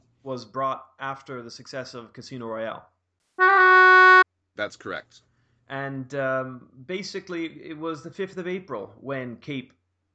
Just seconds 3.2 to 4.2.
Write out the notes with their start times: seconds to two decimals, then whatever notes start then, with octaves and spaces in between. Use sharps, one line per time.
3.40 F#4
3.49 G4
3.58 F#4